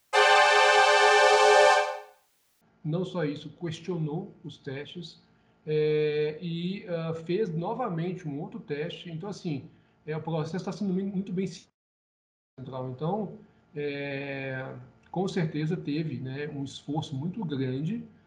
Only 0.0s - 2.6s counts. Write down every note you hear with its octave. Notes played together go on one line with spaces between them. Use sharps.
G#4 C5 D5 F#5 G5 A5